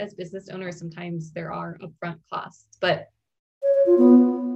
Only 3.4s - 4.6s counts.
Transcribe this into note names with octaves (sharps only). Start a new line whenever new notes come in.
C#5
C#5
F4
B3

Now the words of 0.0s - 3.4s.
As business owners, sometimes there are upfront costs, but